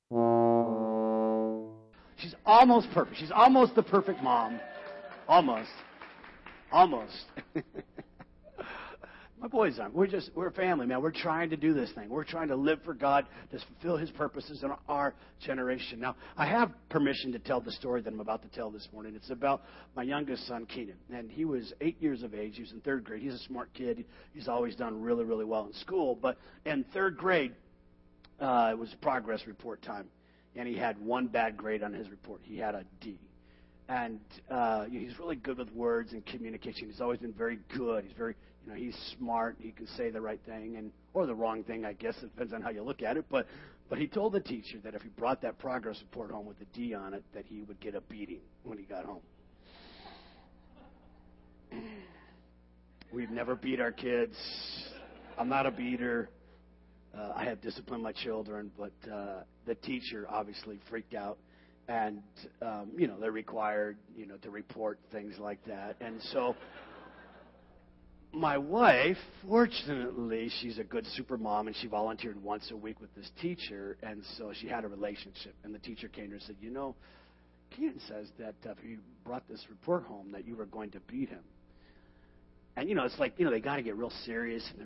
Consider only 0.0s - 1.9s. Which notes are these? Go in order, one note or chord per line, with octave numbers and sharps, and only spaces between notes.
A#2
A2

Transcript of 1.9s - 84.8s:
She's almost perfect. She's almost the perfect mom. Almost. Almost. My boys are. We're just, we're a family, man. We're trying to do this thing. We're trying to live for God, to fulfill His purposes in our generation. Now, I have permission to tell the story that I'm about to tell this morning. It's about my youngest son, Keenan. And he was eight years of age. He was in third grade. He's a smart kid. He's always done really, really well in school. But in third grade, uh, it was progress report time. And he had one bad grade on his report. He had a D and uh, he's really good with words and communication. He's always been very good. He's very, you know, he's smart. He can say the right thing and or the wrong thing. I guess it depends on how you look at it. But but he told the teacher that if he brought that progress report home with a D on it, that he would get a beating when he got home. We've never beat our kids. I'm not a beater. Uh, I have disciplined my children, but uh, the teacher obviously freaked out and um, you know they're required you know to report things like that. And so my wife fortunately she's a good super mom and she volunteered once a week with this teacher and so she had a relationship. And the teacher came to her and said you know Keenan says that uh, if you brought this report home that you were going to beat him and you know, it's like you know they got to get real serious and they